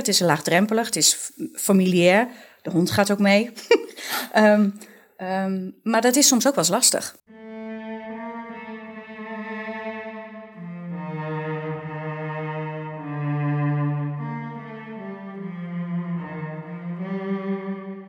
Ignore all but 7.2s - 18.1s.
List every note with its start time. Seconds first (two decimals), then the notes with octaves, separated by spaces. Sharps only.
7.32 A3
8.14 A#3
8.53 A3
8.93 A3
10.56 F3
10.96 D#3
11.76 D#3
12.97 D3
14.19 A#3
14.59 A3
14.99 G3
15.40 F3
16.20 D#3
16.61 F3
17.01 G3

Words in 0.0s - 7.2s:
Het is laagdrempelig, het is familiair. De hond gaat ook mee. Ehm, ehm, maar dat is soms ook wel eens lastig.